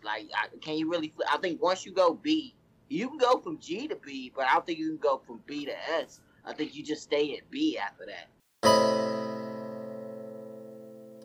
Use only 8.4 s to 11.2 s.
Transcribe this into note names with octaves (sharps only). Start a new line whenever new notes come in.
A2 C3 D#5 B5